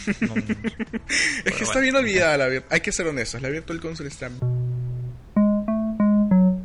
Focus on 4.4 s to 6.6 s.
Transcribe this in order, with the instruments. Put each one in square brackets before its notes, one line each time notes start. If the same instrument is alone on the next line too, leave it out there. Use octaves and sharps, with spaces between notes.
[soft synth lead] B2
G#3
A3
G#3
F#3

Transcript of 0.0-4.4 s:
No, no sé. Es que está bien olvidada la Vir- Hay que ser honestos, la Virtual Console está